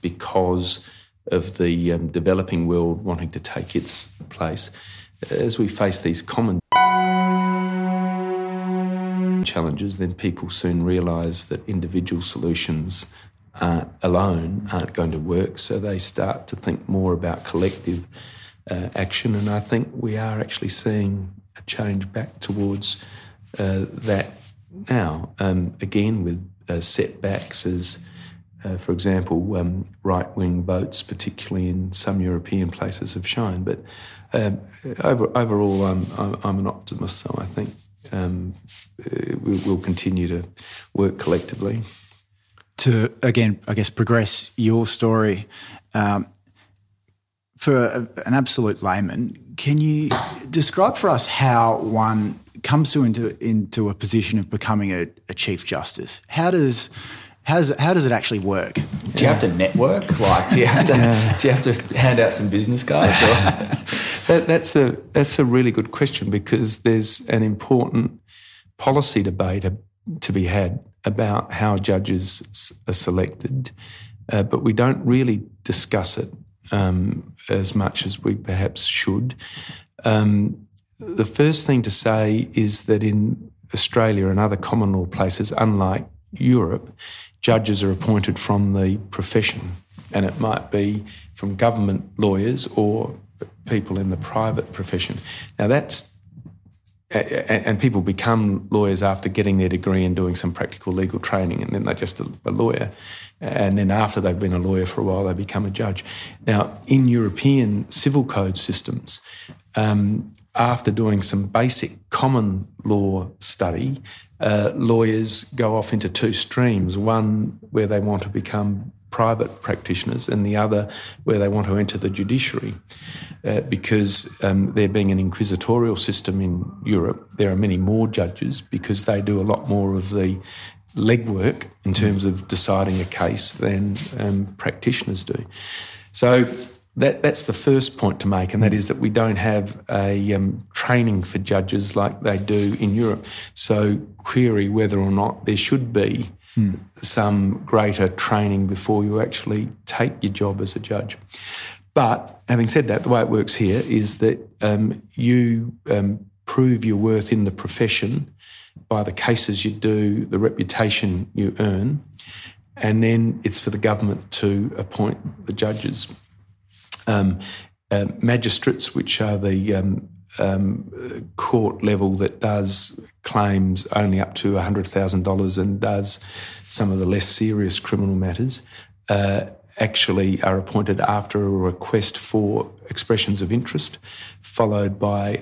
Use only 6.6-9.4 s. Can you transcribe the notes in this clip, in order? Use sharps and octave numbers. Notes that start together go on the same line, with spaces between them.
F#3 F#5 B5